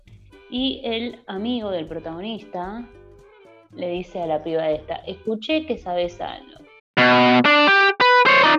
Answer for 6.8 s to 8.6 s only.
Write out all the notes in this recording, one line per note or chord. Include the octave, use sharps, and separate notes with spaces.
B2
D4
G4
B4
C5 C#5
D#4 D5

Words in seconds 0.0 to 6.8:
y el amigo del protagonista le dice a la piba esta, escuché que sabes algo.